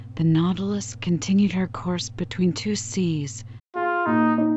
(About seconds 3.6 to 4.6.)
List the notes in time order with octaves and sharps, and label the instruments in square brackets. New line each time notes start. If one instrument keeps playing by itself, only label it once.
[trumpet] F4 [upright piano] G#4
[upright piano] A#2 [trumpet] D#4
[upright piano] D#4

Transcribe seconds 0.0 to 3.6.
the Nautilus continued her course between two seas,